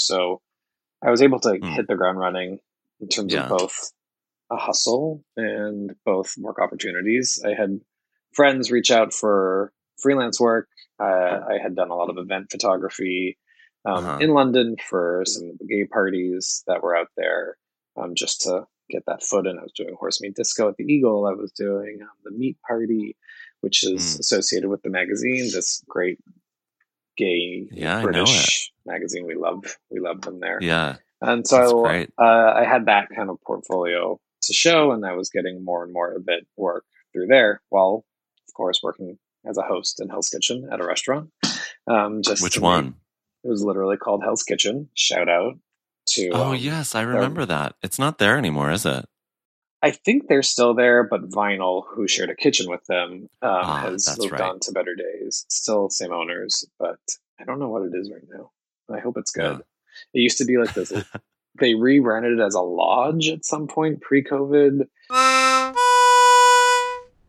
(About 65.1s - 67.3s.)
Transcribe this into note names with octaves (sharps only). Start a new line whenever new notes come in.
C4 E6
B4